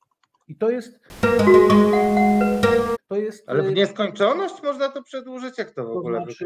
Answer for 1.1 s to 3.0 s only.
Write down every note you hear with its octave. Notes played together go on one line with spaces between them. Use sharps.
A#3 B4
G#3
F#4
G#3
G#3 C#6
F#5
F#5
B4
A#3 B4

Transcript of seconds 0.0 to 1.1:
I to jest.